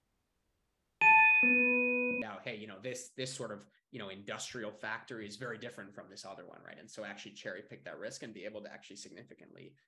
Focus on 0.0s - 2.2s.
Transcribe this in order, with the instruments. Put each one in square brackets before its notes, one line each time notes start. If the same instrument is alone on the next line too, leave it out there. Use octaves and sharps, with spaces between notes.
[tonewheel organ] A5 [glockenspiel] D#7
[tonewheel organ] B3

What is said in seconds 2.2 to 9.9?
out hey you know this this sort of you know industrial factory is very different from this other one right? And so actually cherry pick that risk and be able to actually significantly